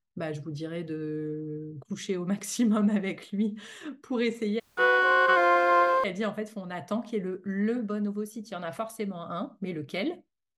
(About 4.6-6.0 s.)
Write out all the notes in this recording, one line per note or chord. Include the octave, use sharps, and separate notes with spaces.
F#4 B4
C5
F#4
F4